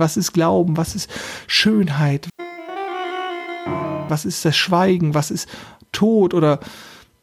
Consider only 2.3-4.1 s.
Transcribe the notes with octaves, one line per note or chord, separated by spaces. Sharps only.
F4
E4
F#4
G4
F4
F#4
F4
F#4
F4
F4
F#2 D3 F3 E4
D#4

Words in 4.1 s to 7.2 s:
Was ist das Schweigen? Was ist Tod? Oder,